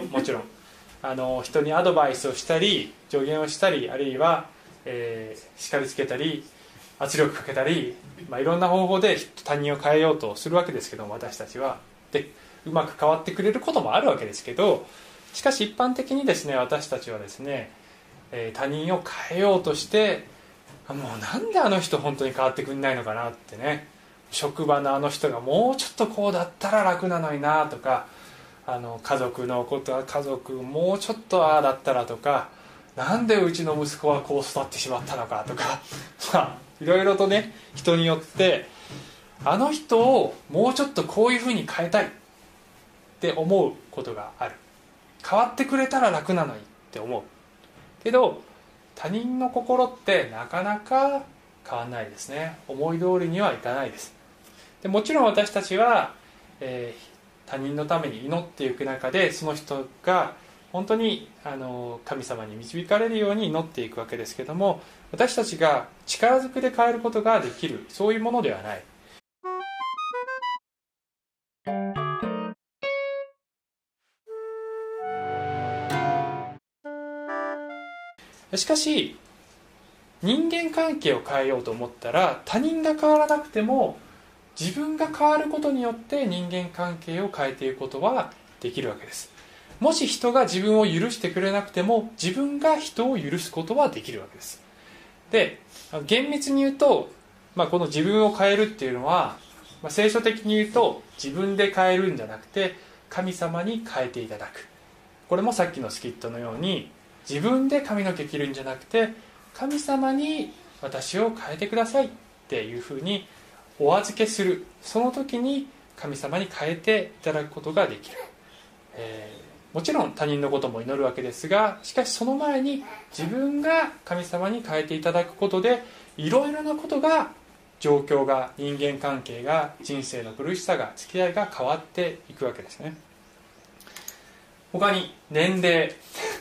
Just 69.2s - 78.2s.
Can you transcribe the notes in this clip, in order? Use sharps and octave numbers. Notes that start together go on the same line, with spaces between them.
F#4
G5
C6
D#6
B4
C5
B5
G3 D5 F5 G5
D3 F#4 G#4 E5 D6
F#3 A3 D#4 A#4 C5 D5
C#5
A4
G2 B2 D3 F#5
C#3 F4
D4
E4 G4 D5
F5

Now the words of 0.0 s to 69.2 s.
もちろん。あの人にアドバイスをしたり助言をしたりあるいは、えー、叱りつけたり圧力かけたり、まあ、いろんな方法で他人を変えようとするわけですけども私たちは。でうまく変わってくれることもあるわけですけどしかし一般的にですね私たちはですね、えー、他人を変えようとしてもうなんであの人本当に変わってくんないのかなってね。職場のあの人がもうちょっとこうだったら楽なのになとかあの家族のことは家族もうちょっとああだったらとかなんでうちの息子はこう育ってしまったのかとかまあいろいろとね人によってあの人をもうちょっとこういうふうに変えたいって思うことがある。変わってくれたら楽なのにって思う。けど他人の心ってなかなか変わんないですね。思い通りにはいかないです。でもちろん私たちは、えー、他人のために祈っていく中でその人が本当にあの神様に導かれるように祈っていくわけですけども私たちが力ずくで変えることができるそういうものではない。